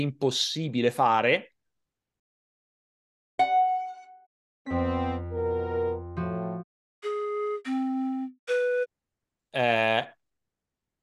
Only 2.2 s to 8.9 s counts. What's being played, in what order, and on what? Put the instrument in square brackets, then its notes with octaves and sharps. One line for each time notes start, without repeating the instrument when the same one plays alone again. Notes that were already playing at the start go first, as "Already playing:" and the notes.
[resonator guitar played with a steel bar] F#5
[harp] F2 B6 [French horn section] B3 C4
[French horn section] B2 B3 A#4
[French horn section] A2 [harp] F3 F#4
[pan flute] G#4
C4
B4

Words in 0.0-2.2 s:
impossibile fare,